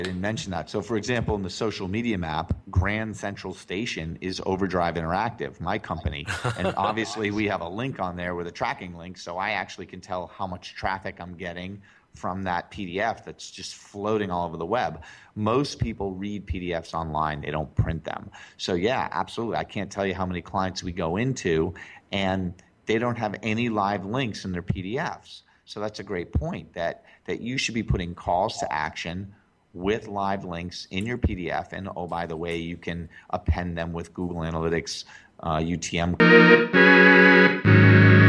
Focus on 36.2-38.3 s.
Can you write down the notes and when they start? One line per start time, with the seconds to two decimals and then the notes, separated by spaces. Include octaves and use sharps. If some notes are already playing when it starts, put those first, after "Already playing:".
Already playing: F3 A#3 D#4 A#4
36.73 F#3 C#4 G#4 B4
37.65 G#2 D#3 F#3 C#4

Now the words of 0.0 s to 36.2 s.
didn't mention that. So, for example, in the social media map, Grand Central Station is Overdrive Interactive, my company, and obviously we have a link on there with a tracking link, so I actually can tell how much traffic I'm getting from that PDF that's just floating all over the web. Most people read PDFs online; they don't print them. So, yeah, absolutely. I can't tell you how many clients we go into and they don't have any live links in their PDFs. So that's a great point that, that you should be putting calls to action with live links in your PDF. And oh, by the way, you can append them with Google Analytics uh, UTM